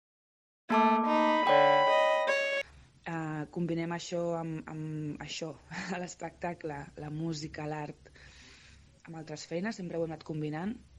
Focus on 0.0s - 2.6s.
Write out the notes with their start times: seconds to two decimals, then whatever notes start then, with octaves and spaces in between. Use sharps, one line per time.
0.70 A3 A#3 A5 D6
1.07 D#4 B5
1.47 D3 C#5 G5
1.90 D#5
2.28 C#5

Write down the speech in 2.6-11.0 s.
Uh, combinem això amb, amb això, l'espectacle, la música, l'art, amb altres feines, sempre ho hem anat combinant